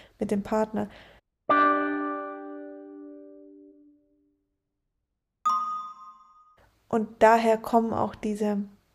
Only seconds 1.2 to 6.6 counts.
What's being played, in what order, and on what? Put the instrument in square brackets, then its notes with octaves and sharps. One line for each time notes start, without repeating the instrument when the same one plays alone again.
[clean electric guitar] D4 G4 D5
[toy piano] C6 D#6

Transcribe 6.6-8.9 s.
Und daher kommen auch diese,